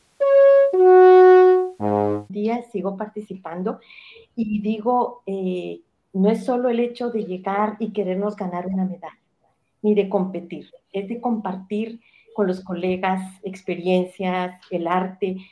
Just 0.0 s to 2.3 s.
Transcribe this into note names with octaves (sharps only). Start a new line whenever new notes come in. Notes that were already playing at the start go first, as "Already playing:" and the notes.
C#5
F#4
G#2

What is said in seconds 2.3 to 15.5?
día sigo participando y digo, eh, no es solo el hecho de llegar y querernos ganar una medalla, ni de competir, es de compartir con los colegas experiencias, el arte